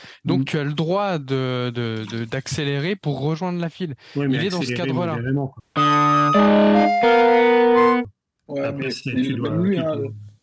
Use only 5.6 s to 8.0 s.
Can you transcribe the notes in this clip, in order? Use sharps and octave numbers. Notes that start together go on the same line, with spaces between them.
D3 D#6
G#3 D#4 D5
F5
B3 A#4
C6